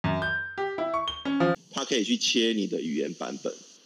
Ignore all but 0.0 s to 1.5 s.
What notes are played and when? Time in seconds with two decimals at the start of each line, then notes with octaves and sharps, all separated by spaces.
0.04 F#2
0.22 G6
0.58 G4
0.78 E4
0.94 C#6
1.08 G7
1.25 C#4
1.40 F3